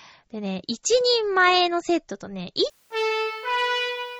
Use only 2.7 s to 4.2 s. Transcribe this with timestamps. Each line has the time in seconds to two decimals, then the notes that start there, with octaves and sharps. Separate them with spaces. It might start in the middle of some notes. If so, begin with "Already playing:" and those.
2.93 A4
3.44 B4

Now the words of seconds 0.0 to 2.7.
でね、1 人前のセットとね、